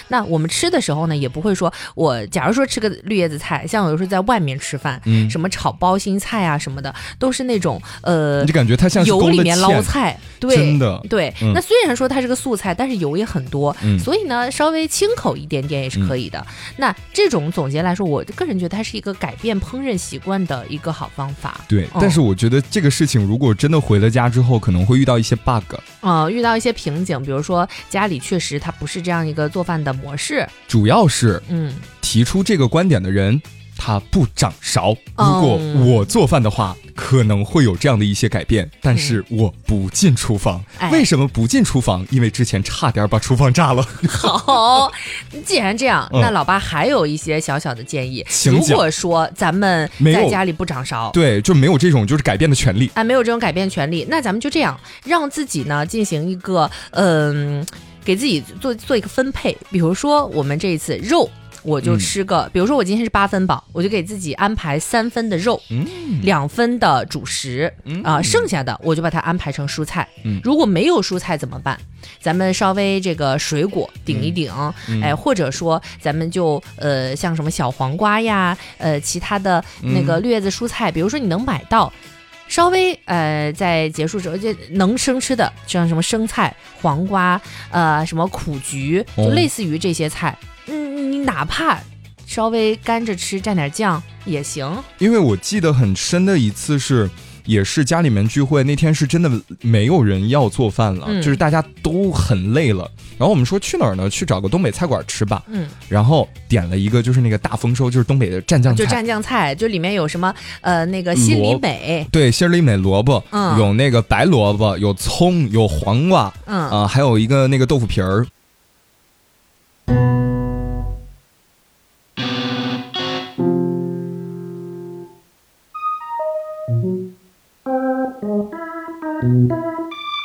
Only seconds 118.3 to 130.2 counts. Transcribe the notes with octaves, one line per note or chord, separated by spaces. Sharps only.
F#1 B2 B3
C3 B3
C4 F#4
C3 F3
D#6
A#5
D#5
D#5
A#2
F#3
C4
G#3
E4
D#4
B2
E4
D6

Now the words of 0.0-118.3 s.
那我们吃的时候呢，也不会说我假如说吃个绿叶子菜，像有时候在外面吃饭，嗯，什么炒包心菜啊什么的，都是那种呃，你就感觉它像油里面捞菜。对，真的对。那虽然说它是个素菜，但是油也很多，所以呢，稍微清口一点点也是可以的。那这种总结来说，我个人觉得它是一个改变烹饪习惯的一个好方法。对，但是我觉得这个事情如果真的回了家之后，可能会遇到一些 bug，啊，遇到一些瓶颈，比如说家里确实它不是这样一个做饭的模式，主要是嗯，提出这个观点的人。他不掌勺。如果我做饭的话，可能会有这样的一些改变。但是我不进厨房，为什么不进厨房？因为之前差点把厨房炸了。好，既然这样，那老爸还有一些小小的建议。如果说咱们在家里不掌勺，对，就没有这种就是改变的权利。啊，没有这种改变权利，那咱们就这样，让自己呢进行一个嗯，给自己做做一个分配。比如说，我们这一次肉。我就吃个，比如说我今天是八分饱，我就给自己安排三分的肉，两分的主食，啊，剩下的我就把它安排成蔬菜。如果没有蔬菜怎么办？咱们稍微这个水果顶一顶，哎，或者说咱们就呃像什么小黄瓜呀，呃其他的那个绿叶子蔬菜，比如说你能买到，稍微呃在结束时候就能生吃的，像什么生菜、黄瓜，呃什么苦菊，就类似于这些菜。嗯，你哪怕稍微干着吃，蘸点酱也行。因为我记得很深的一次是。也是家里面聚会那天是真的没有人要做饭了，就是大家都很累了。然后我们说去哪儿呢？去找个东北菜馆吃吧。嗯，然后点了一个就是那个大丰收，就是东北的蘸酱菜。就蘸酱菜，就里面有什么呃那个心里美，对，心里美萝卜，嗯，有那个白萝卜，有葱，有黄瓜，嗯啊，还有一个那个豆腐皮儿。